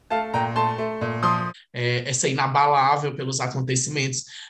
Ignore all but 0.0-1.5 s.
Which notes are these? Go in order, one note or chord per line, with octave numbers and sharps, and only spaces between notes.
A3 F5 A5
A#2 G5 A#5
A3 A5 C6
A3
A#2
F3 C6 D#6